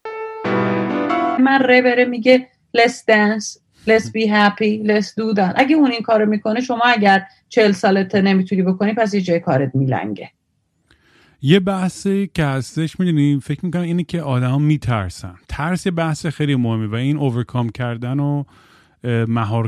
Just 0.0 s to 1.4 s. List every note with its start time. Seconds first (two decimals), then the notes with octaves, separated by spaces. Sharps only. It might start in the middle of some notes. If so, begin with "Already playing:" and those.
0.05 A4
0.44 G#2 B2 G3 B3 E4
0.90 B3 D4 F4
1.09 E4 F5 F#5 C#6 E6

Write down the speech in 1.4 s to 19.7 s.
من ره بره میگه let's dance let's be happy let's do that. اگه اون این کارو می‌کنه شما اگر چل سالته نمی‌تونی بکنی پس یه جای کارت میلنگه. یه بحثی که هستش می‌دونی فکر می‌کنم اینه که آدم میترسن. ترس یه بحث خیلی مهمه و این اوورکام کردن و مهار